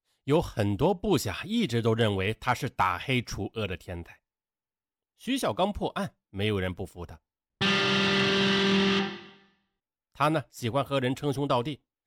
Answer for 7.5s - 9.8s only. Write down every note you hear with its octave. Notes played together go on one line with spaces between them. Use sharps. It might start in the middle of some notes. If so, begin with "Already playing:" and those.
F3 G3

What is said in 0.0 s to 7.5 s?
有很多部下一直都认为他是打黑除恶的天才。徐小刚破案，没有人不服他。